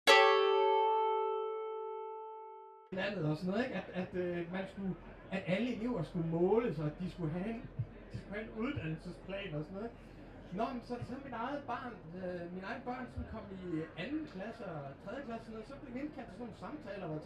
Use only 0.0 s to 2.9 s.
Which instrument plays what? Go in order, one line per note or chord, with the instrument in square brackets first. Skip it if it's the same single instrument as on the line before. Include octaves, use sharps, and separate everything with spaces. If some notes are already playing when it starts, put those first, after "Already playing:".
[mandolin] G4 A4 C#5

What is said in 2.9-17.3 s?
landet og sådan noget, ikke? At, at, øh, man skulle, at alle elever skulle måles, og at de skulle have en, de skulle have en uddannelsesplan og sådan noget. Nå, men så, så mit eget barn, øh, mine egne børn, som kom i anden klasse og tredje klasse, sådan noget, så blev vi indkaldt til sådan nogle samtaler, hvor jeg